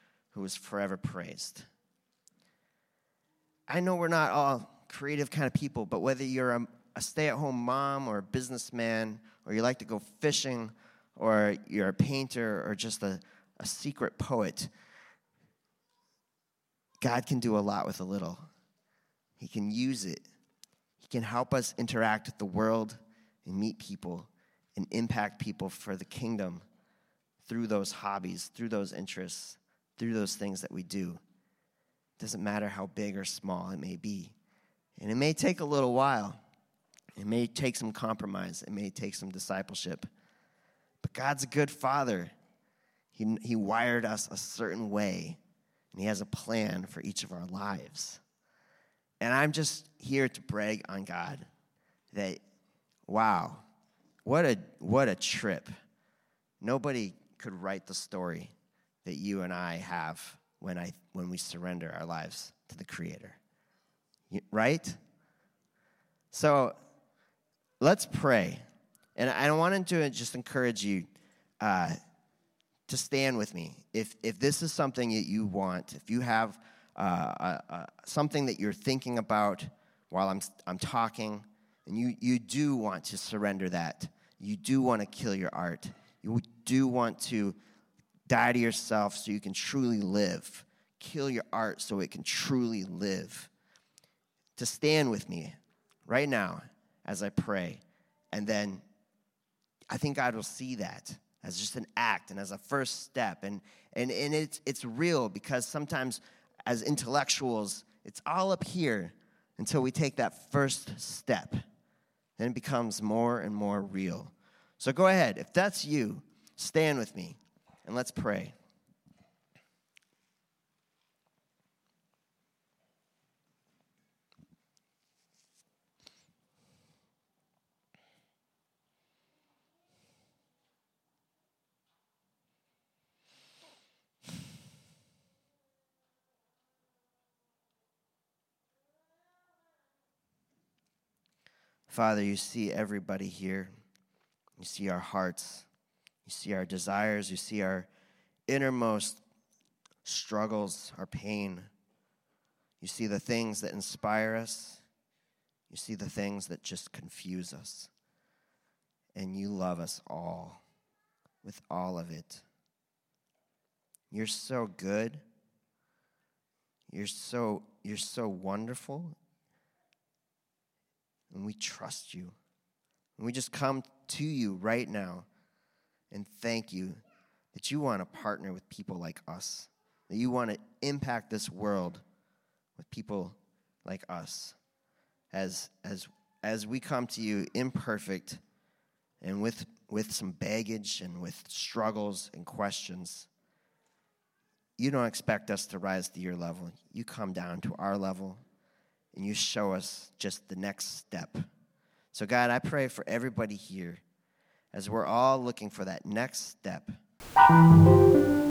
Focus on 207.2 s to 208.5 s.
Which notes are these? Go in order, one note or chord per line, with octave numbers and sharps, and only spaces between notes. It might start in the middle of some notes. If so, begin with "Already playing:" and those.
G5 A#5 B5 D6 F#6
E3
G2 D3 E3
F4 G4 C5
D4